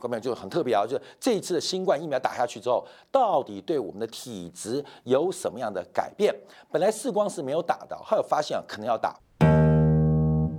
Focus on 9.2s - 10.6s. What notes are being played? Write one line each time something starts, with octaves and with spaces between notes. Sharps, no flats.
D#2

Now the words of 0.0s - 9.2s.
各位就很特别啊，就这一次的新冠疫苗打下去之后，到底对我们的体质有什么样的改变？本来视光是没有打的，后来发现啊，可能要打。